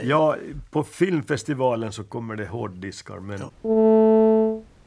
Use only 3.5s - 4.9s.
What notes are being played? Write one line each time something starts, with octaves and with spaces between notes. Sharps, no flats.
A3